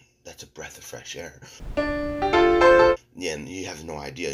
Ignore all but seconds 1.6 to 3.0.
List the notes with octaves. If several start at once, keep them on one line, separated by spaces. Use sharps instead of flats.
D4
G4
F4 A4
A4 C5
A4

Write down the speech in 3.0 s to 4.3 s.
Yeah, and you have no idea.